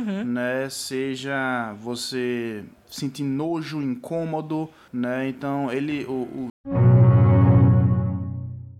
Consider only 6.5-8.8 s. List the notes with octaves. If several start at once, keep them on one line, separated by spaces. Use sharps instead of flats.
A1 F#2 B2 F#3 C#4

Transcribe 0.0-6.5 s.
né? Seja você sentir nojo, incômodo, né? Então ele, o-